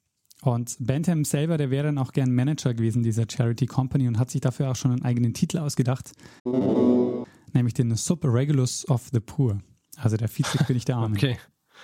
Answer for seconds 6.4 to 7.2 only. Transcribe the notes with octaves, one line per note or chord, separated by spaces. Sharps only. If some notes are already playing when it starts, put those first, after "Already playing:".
B2
C3
G2
A2
B2